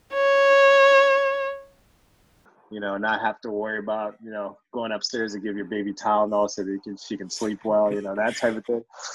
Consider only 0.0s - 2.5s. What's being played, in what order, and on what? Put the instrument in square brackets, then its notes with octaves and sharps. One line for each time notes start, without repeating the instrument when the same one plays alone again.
[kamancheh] C#5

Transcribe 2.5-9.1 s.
you know not have to worry about you know going upstairs to give your baby Tylenol so that you can, she can sleep well you know that type of thing